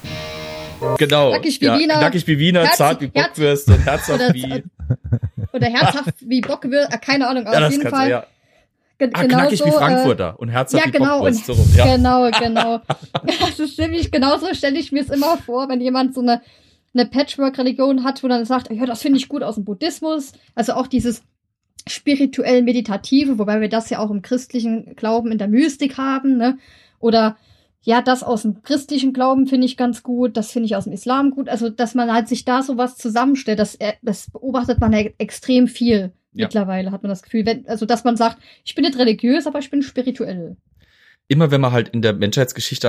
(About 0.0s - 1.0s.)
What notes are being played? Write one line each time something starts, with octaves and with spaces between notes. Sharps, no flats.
A#3 D#4
C3 A4 A#4 D5 D#5 A#5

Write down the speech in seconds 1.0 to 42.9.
Genau. Knackig wie ja, Wiener. Knackig wie Wiener, Herz- zart wie Herz- Bockwürst und herzhaft Oder- wie. Oder herzhaft wie Bockwürst, äh, keine Ahnung, aber Ja, auf das jeden Fall. ja. Ge Ah, genau knackig so, wie äh, Frankfurter und herzhaft ja, wie genau, Bockwurst. und- So rum, ja. Genau, genau. Das ist ziemlich genauso stelle ich mir es immer vor, wenn jemand so eine, eine Patchwork-Religion hat, wo dann sagt, ja, das finde ich gut aus dem Buddhismus. Also auch dieses spirituell meditative, wobei wir das ja auch im christlichen Glauben in der Mystik haben, ne? Oder ja, das aus dem christlichen Glauben finde ich ganz gut, das finde ich aus dem Islam gut. Also, dass man halt sich da sowas zusammenstellt, das, äh, das beobachtet man ja extrem viel. Ja. Mittlerweile hat man das Gefühl, wenn, also dass man sagt, ich bin nicht religiös, aber ich bin spirituell. immer wenn man halt in der Menschheitsgeschichte